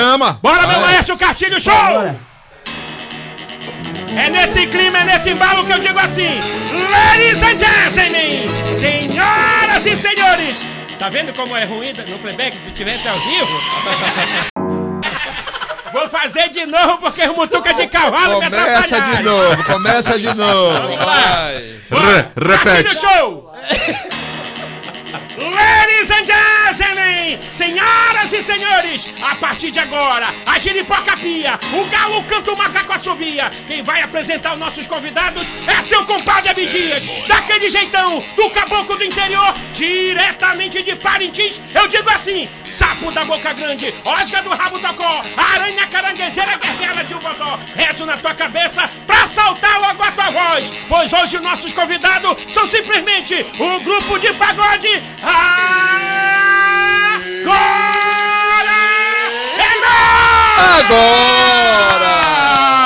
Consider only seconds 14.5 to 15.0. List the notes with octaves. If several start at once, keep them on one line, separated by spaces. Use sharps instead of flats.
F#2 D#3 F#3 A#3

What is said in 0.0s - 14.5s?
Chama. Bora, meu Vai. maestro Castilho, show! Bora. É nesse clima, é nesse embalo que eu digo assim: Ladies and gentlemen, senhoras e senhores, tá vendo como é ruim no playback se tivesse ao vivo?